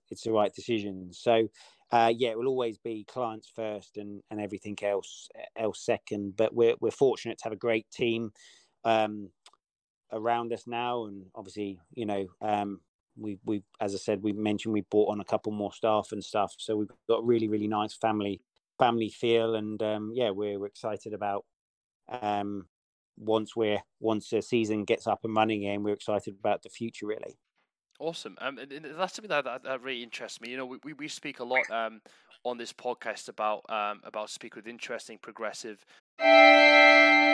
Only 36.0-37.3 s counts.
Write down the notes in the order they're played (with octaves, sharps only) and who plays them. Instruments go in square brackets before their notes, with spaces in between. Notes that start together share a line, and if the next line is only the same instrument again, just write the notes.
[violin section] D4 E5 G5 C7